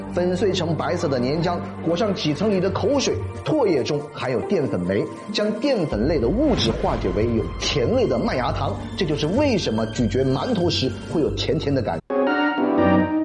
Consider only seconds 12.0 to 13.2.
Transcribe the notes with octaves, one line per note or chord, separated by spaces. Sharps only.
C4 F#4 G#4 C#5
D4 F#5 A#5 F6
B3 D4 E4 F#4 G4
F#2 B3 D#4 D5 G5 A#5
D#4